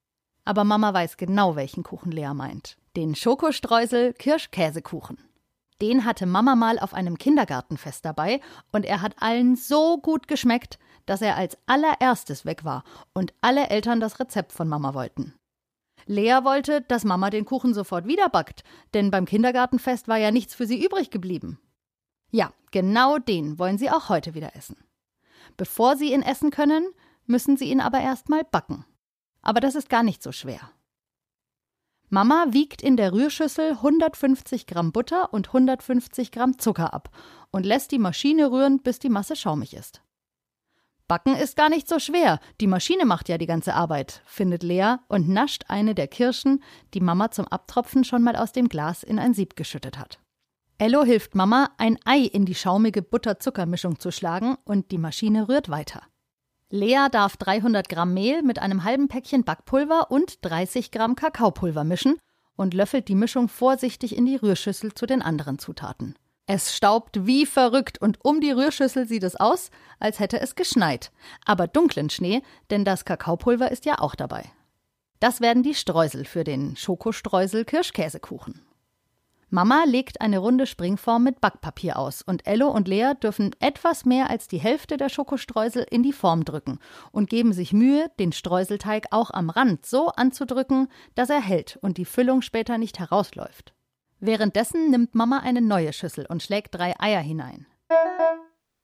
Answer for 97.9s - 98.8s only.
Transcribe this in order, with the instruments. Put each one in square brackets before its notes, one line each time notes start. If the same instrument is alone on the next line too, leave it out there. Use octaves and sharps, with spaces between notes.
[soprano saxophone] E4
F#4
E4